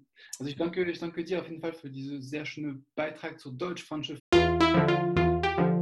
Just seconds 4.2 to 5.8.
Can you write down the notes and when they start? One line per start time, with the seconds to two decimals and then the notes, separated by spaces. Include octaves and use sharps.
4.32 E2 F4
4.60 E4
4.74 D3 F3
4.88 F4
5.16 E2 F4
5.43 G4
5.58 D3 F3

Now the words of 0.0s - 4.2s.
Also ich danke, ich danke dir auf jeden Fall für diesen sehr schönen Beitrag zur deutsch-französischen